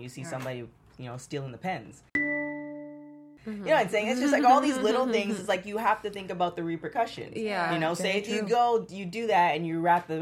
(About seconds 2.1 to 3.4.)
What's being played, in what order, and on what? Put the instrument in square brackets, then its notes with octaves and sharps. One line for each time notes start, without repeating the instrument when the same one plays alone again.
[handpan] D4 [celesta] B6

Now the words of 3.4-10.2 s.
You mm-hmm. know what I'm saying? It's just like all these little things. It's like you have to think about the repercussions. Yeah, you know, say very if you go, you do that and you rat them